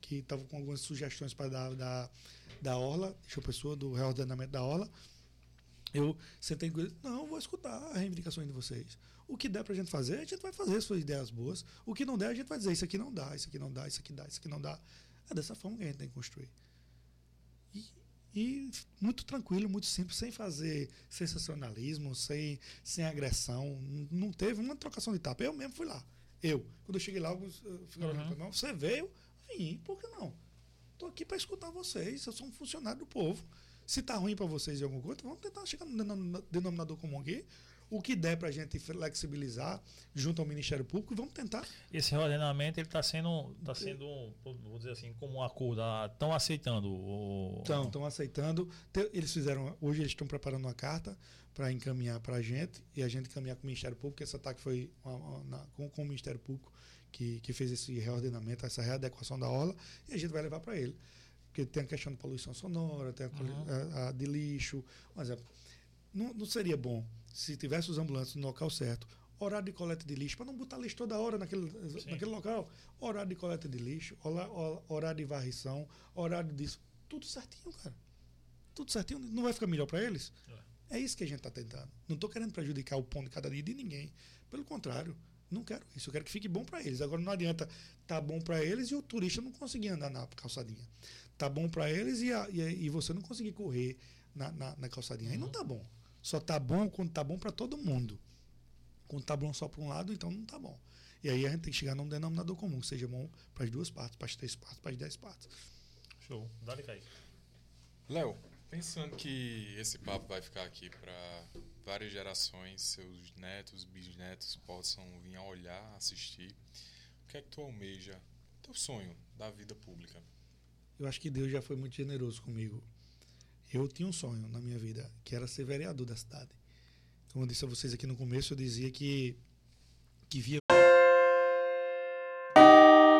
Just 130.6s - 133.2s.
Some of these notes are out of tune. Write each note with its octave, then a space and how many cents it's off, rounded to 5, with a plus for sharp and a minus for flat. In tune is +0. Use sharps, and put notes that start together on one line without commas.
F4 +0 C5 +0
D#4 +0 G4 +0 F#5 +40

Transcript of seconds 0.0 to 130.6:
estavam com algumas sugestões para dar da, da Orla, a pessoa, do reordenamento da Orla. Eu sentei com eles, não, vou escutar a reivindicação de vocês. O que der para a gente fazer, a gente vai fazer suas ideias boas. O que não der, a gente vai dizer isso aqui não dá, isso aqui não dá, isso aqui dá, isso aqui não dá. É dessa forma que a gente tem que construir. E, e muito tranquilo, muito simples, sem fazer sensacionalismo, sem, sem agressão. Não teve uma trocação de tapa. Eu mesmo fui lá. Eu. Quando eu cheguei lá, eu fiquei uhum. não, você veio? Vim, por que não? Estou aqui para escutar vocês. Eu sou um funcionário do povo. Se está ruim para vocês de alguma coisa, vamos tentar chegar no denominador comum aqui o que der para a gente flexibilizar junto ao Ministério Público vamos tentar. Esse ordenamento ele está sendo, tá sendo, vou dizer assim, como um acordo. Estão ah, aceitando? Estão, estão aceitando. Eles fizeram, hoje eles estão preparando uma carta para encaminhar para a gente e a gente encaminhar com o Ministério Público. Esse ataque foi com, com o Ministério Público que, que fez esse reordenamento, essa readequação da orla e a gente vai levar para ele. Porque tem a questão de poluição sonora, tem a, uhum. a, a de lixo. Por exemplo, não, não seria bom se tivesse os ambulantes no local certo, horário de coleta de lixo, para não botar lixo toda hora naquele, naquele local, horário de coleta de lixo, horário de varrição, horário disso, tudo certinho, cara. Tudo certinho, não vai ficar melhor para eles? É. é. isso que a gente está tentando. Não estou querendo prejudicar o pão de cada dia de ninguém. Pelo contrário, não quero isso. Eu quero que fique bom para eles. Agora não adianta tá bom para eles e o turista não conseguir andar na calçadinha. Tá bom para eles e, a, e, e, você não conseguir correr na, na, na calçadinha. Uhum. Aí não tá bom. Só tá bom quando tá bom para todo mundo. Quando tá bom só para um lado, então não tá bom. E aí a gente tem que chegar num denominador comum, que seja bom para as duas partes, para as três partes, para as dez partes. Show. Dá-lhe cair. Léo, pensando que esse papo vai ficar aqui para várias gerações, seus netos, bisnetos possam vir a olhar, assistir, o que é que tu almeja? Teu sonho da vida pública? Eu acho que Deus já foi muito generoso comigo eu tinha um sonho na minha vida, que era ser vereador da cidade. Como eu disse a vocês aqui no começo, eu dizia que que via